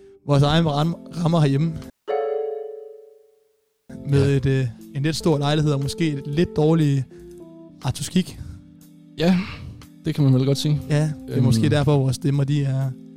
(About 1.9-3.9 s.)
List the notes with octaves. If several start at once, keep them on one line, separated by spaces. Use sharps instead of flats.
G#4 A4 C#5 D5 F5 F#5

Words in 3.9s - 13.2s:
med Ja. et, øh, en lidt stor lejlighed og måske et lidt dårlig artoskik. Ja, det kan man vel godt sige. Ja, det er Øhm. måske derfor, vores stemmer de er,